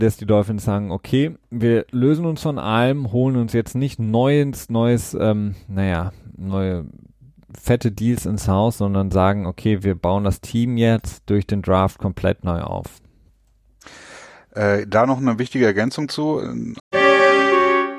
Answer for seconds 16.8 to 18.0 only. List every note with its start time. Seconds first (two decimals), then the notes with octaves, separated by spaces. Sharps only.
16.94 C#4 G4 C#5 D5
17.51 F#4 C#5